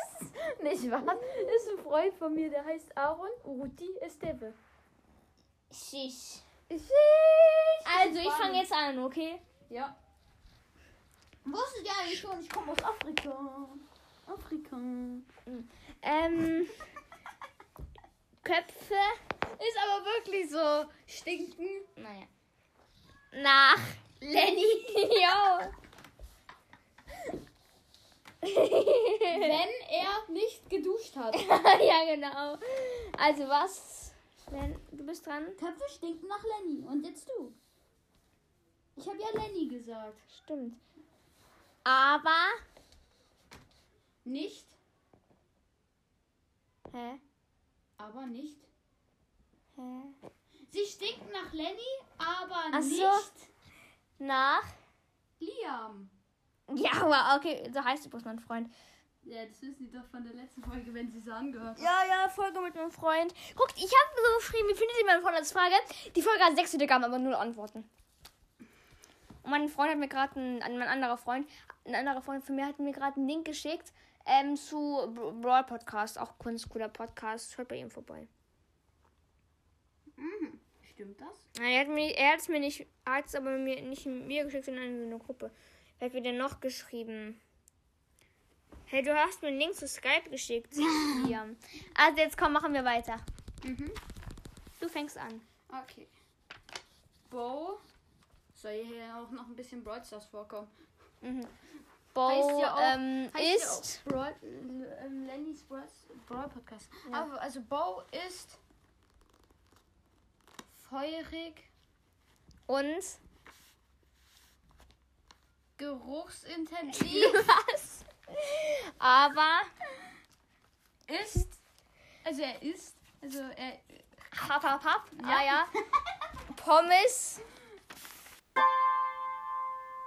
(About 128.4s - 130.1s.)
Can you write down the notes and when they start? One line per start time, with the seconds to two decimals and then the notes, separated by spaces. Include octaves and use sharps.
128.56 C5 A5 C6 D6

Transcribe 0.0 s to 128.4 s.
Nicht wahr? Ist ein Freund von mir, der heißt Aaron Uruti Esteve. Schisch. Ich Also, ich fange jetzt an, okay? Ja. Wusstet ihr eigentlich schon, ich komme aus Afrika. Afrika. Ähm. Köpfe. Ist aber wirklich so stinken. Naja. Nach. Lenny. Jo. Wenn er nicht geduscht hat. ja, genau. Also, was? Wenn, du bist dran. Köpfe stinken nach Lenny. Und jetzt du. Ich habe ja Lenny gesagt. Stimmt. Aber. Nicht, Hä? aber nicht. Hä? Sie stinkt nach Lenny, aber Ach so. nicht Nach. Liam. Ja, aber okay, so heißt übrigens mein Freund. Ja, das wissen Sie doch von der letzten Folge, wenn Sie es angehört haben. Ja, ja, Folge mit meinem Freund. Guckt, ich habe so geschrieben, wie findet ihr meinen Freund als Frage? Die Folge hat sechs Wiedergaben, aber null Antworten. Und mein Freund hat mir gerade ein, mein anderer Freund, ein anderer Freund von mir hat mir gerade einen Link geschickt ähm, zu Br- Brawl Podcast, auch ganz cooler Podcast. Schaut bei ihm vorbei. Mhm. Stimmt das? Er hat mir, er hat es mir nicht, hat es aber mir nicht mir geschickt, sondern in eine Gruppe. Wer hat mir denn noch geschrieben? Hey, du hast mir einen Link zu Skype geschickt. Ja. Also jetzt komm, machen wir weiter. Mhm. Du fängst an. Okay. Bo. Soll hier auch noch ein bisschen Brawl Stars vorkommen? Bo Heißt ja auch- ähm, Heißt ist ja auch Brawl, ähm, Lennys Brawl, Brawl Podcast. Aber also Bo ist feurig, und geruchsintensiv, was? Aber ist, also er ist, also er, hap, hap, hap. Ja, ja. Pommes.